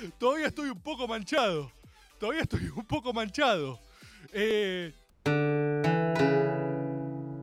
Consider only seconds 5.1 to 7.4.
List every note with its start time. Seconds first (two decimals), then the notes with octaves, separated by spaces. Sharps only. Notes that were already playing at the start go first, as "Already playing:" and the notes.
5.26 D3
5.84 E3
6.15 C#3 B4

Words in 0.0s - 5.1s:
todavía estoy un poco manchado. Todavía estoy un poco manchado. Eh,